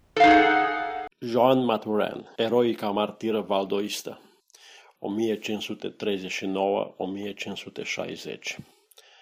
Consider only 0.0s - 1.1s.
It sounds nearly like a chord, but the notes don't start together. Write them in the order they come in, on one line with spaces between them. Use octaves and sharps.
A4 F5 D#4 G#4 F#5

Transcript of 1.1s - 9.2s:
Joan Maturin, eroica martiră valdoistă, 1539-1560.